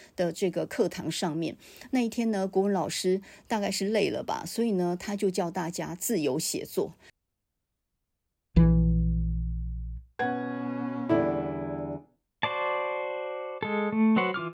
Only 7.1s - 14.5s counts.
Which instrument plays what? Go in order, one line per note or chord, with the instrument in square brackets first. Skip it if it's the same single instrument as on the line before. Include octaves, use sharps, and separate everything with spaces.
[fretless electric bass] A#1 E3
[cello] B2 C#4 [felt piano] B4 F#5 G#6
[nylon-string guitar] E2 D3 G3 [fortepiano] E4
[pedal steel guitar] F#4 C5 D5 A5
G#3 A4
A3
F#3 F#4 B4 C5 F#5
E3 F4 D6 F6